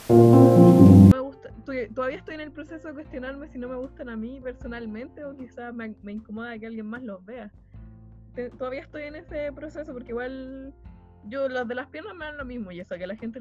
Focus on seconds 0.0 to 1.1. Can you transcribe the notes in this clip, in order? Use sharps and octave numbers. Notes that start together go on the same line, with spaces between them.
A#2
C4
F3
G2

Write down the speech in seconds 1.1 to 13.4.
me gusta, todavía estoy en el proceso de cuestionarme si no me gustan a mí personalmente o quizás me, me incomoda que alguien más los vea. Te- todavía estoy en ese proceso porque igual yo los de las piernas me dan lo mismo y eso que a la gente